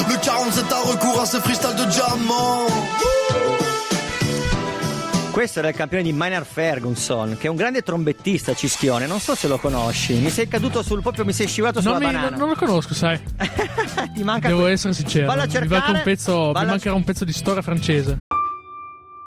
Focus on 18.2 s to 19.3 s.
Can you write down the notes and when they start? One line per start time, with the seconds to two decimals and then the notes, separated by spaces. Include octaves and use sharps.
18.31 D6